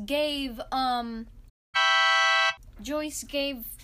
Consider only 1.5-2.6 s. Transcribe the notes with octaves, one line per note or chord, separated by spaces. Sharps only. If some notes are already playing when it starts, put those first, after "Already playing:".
E5 G5 B5 C#6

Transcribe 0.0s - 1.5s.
gave um